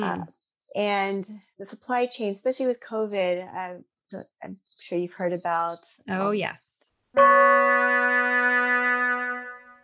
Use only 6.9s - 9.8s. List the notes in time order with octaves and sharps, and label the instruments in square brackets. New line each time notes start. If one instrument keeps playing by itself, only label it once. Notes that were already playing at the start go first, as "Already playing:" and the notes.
[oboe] B3 [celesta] C#5 C#6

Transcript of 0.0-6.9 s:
Uh, and the supply chain, especially with COVID, uh, I'm sure you've heard about. Oh, um, yes.